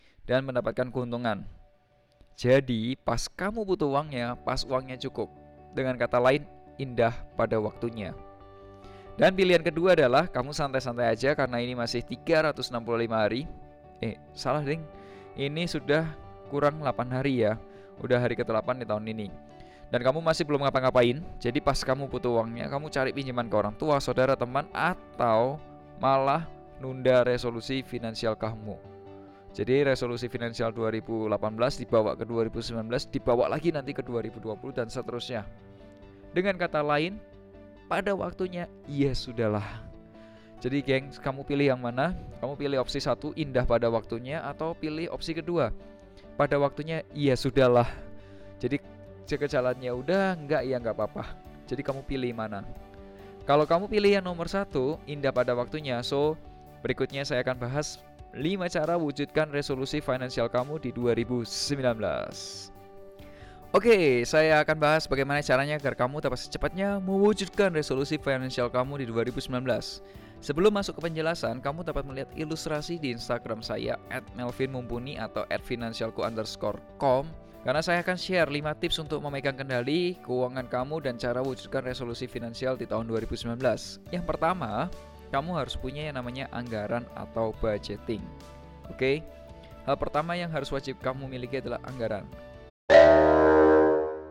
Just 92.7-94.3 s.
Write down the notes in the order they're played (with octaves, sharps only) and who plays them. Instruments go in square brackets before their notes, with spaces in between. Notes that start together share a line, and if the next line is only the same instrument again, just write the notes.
[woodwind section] D#2 [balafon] C#5 D5 E5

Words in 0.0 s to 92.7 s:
dan mendapatkan keuntungan. Jadi, pas kamu butuh uangnya, pas uangnya cukup. Dengan kata lain, indah pada waktunya. Dan pilihan kedua adalah kamu santai-santai aja karena ini masih 365 hari. Eh, salah ding. Ini sudah kurang 8 hari ya. Udah hari ke-8 di tahun ini. Dan kamu masih belum ngapa-ngapain. Jadi pas kamu butuh uangnya, kamu cari pinjaman ke orang tua, saudara, teman atau malah nunda resolusi finansial kamu. Jadi resolusi finansial 2018 dibawa ke 2019, dibawa lagi nanti ke 2020 dan seterusnya. Dengan kata lain, pada waktunya ya sudahlah. Jadi geng, kamu pilih yang mana? Kamu pilih opsi satu indah pada waktunya atau pilih opsi kedua? Pada waktunya iya sudahlah. Jadi jika jalannya udah enggak ya enggak apa-apa. Jadi kamu pilih mana? Kalau kamu pilih yang nomor satu indah pada waktunya, so berikutnya saya akan bahas 5 cara wujudkan resolusi finansial kamu di 2019. Oke, saya akan bahas bagaimana caranya agar kamu dapat secepatnya mewujudkan resolusi finansial kamu di 2019. Sebelum masuk ke penjelasan, kamu dapat melihat ilustrasi di Instagram saya @melvinmumpuni atau @finansialku_com karena saya akan share 5 tips untuk memegang kendali keuangan kamu dan cara wujudkan resolusi finansial di tahun 2019. Yang pertama, kamu harus punya yang namanya anggaran atau budgeting. Oke, hal pertama yang harus wajib kamu miliki adalah anggaran.